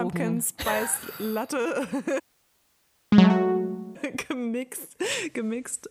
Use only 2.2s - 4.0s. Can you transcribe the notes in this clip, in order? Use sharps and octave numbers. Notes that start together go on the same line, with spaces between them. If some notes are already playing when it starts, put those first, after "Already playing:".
G#3
F#3
A3
F#4